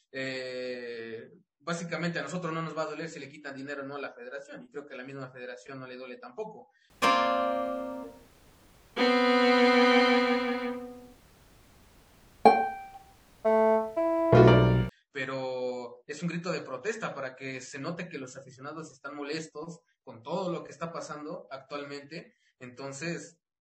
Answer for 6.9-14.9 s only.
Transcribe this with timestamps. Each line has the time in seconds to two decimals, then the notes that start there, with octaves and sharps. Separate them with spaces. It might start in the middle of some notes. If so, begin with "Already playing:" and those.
7.02 A#3 C4 F4 C5 D5 G#5
8.96 B3 C4
12.45 G5
13.45 A3
13.97 E4
14.32 B1 A3 F4 F#4
14.47 C2 A#4 D5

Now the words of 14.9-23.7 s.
Pero es un grito de protesta para que se note que los aficionados están molestos con todo lo que está pasando actualmente. Entonces,